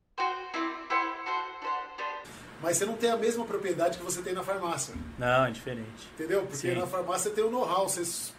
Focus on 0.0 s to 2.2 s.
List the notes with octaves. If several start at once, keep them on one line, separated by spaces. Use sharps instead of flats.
F#4 C5 G5
C4 E4 A4 D5
E4 G4 C5 F#5
F#4 A4 C5 F#5
D4 G4 C5 F#5
B3 D4 G4 C5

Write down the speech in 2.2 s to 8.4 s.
mas você não tem a mesma propriedade que você tem na farmácia, Não, é diferente. entendeu? Porque Sim. É. na farmácia tem o know-how, você,